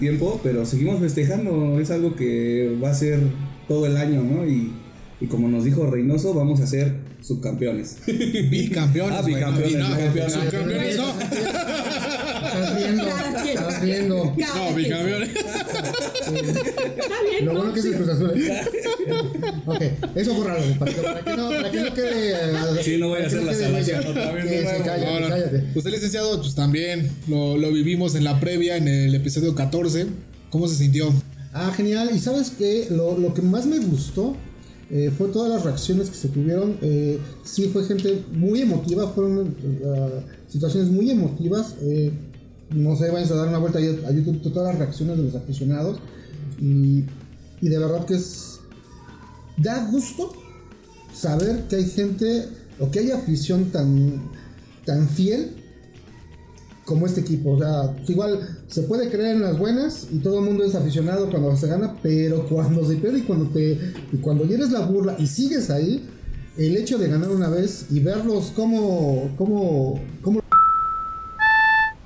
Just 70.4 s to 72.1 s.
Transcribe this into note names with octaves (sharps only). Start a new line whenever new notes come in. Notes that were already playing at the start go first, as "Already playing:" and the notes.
E6
A5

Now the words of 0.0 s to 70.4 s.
tiempo, pero seguimos festejando. Es algo que va a ser todo el año, ¿no? Y, y como nos dijo Reynoso, vamos a ser subcampeones. Bicampeones. Ah, bicampeones. no, no, campeones, no, campeones, no. Estás viendo, estás viendo. No, bicampeones. Está bien. Lo ¿no? bueno que es el Cruz Azul. ¿eh? ok, eso bórralo, para que, para que no, para que no quede. eh, Sí, no voy a para que hacer la quede otra vez de Sí, nuevo. cállate, No, no. cállate. Usted, licenciado, pues también lo, lo vivimos en la previa, en el episodio 14. ¿Cómo se sintió? Ah, genial. Y sabes que lo, lo que más me gustó eh, fue todas las reacciones que se tuvieron. Eh, sí, fue gente muy emotiva, fueron eh, situaciones muy emotivas. Eh, no sé, vayan a dar una vuelta a YouTube, todas las reacciones de los aficionados. Y, y de verdad que es. Da gusto saber que hay gente o que hay afición tan, tan fiel como este equipo. O sea, igual se puede creer en las buenas y todo el mundo es aficionado cuando se gana, pero cuando se pierde y cuando te y cuando eres la burla y sigues ahí, el hecho de ganar una vez y verlos cómo, cómo, cómo